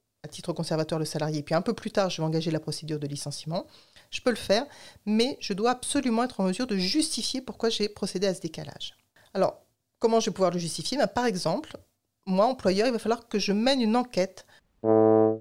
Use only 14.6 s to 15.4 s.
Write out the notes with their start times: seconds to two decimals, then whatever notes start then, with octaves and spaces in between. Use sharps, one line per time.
14.83 A2